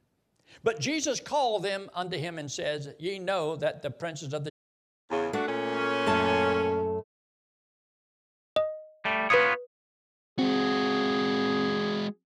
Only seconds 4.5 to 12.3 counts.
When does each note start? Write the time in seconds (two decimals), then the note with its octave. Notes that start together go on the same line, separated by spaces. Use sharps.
5.10 E2 C#3
5.33 A3 D4 F#4
5.47 A#2 C#4
6.06 F#2 A3 A5
8.56 D#5
9.05 G3 A3
9.30 B3 F4 B4 C#5 D#6
10.39 G#3 C4 F#4 G#4